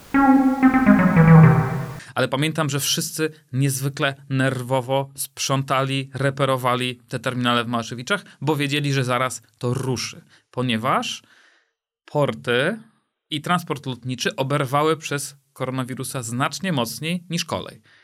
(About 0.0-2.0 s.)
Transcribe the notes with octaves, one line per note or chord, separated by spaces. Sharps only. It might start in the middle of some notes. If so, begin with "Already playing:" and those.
C#4
C4
C4
C4
G#3
F#3
E3
E3
D#3
C3